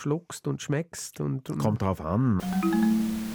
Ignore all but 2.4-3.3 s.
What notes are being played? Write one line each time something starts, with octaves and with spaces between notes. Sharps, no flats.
F#3
G3
E4
A3
A3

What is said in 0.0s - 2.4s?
schluckst und schmeckst und, und Kommt drauf an.